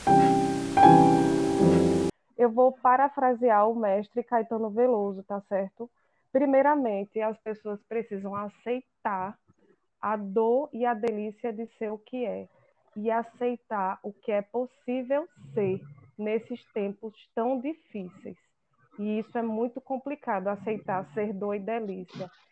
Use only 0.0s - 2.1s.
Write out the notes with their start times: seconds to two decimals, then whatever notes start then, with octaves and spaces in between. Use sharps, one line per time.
0.07 C3 E3 G3 C#4 G5
0.77 G5
0.83 C3 E3 G3 C#4 G#5
1.59 F2 E3 G3